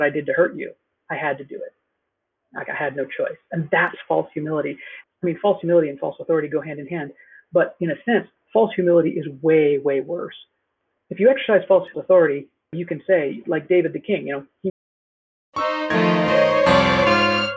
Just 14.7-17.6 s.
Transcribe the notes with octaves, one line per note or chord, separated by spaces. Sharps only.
D#4 C5 C#6 E6
D#3 F3 A3 F4 D#5 G#6
D#4 C5 C#5 D#5
C2 F2 F3 D5 D6
G#2 F4 F6